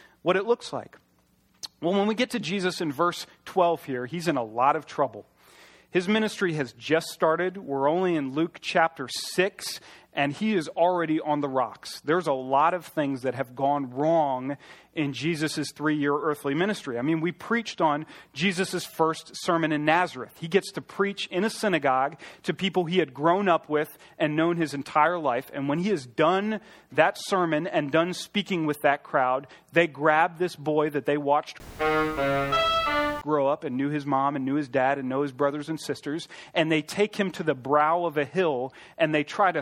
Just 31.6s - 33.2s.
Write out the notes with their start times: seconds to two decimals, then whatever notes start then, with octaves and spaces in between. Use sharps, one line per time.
31.79 D#3
32.18 C#3
32.52 E5
32.86 D4